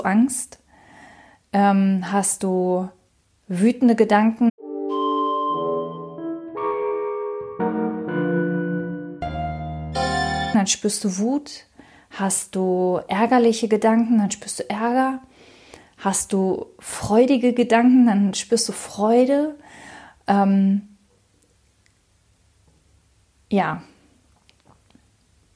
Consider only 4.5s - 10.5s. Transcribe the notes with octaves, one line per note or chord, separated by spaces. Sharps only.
D4 G4 A4
C6
E2 D3
E4
G#4 B4 A#5 C#6 D6
F#3 A3 D#4 A#4 F#5
D3 F3 D4 F4 B4 F#6
D#2 F5
G3 C4 F4 F#5 A6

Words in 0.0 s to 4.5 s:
Angst? Ähm, hast du wütende Gedanken,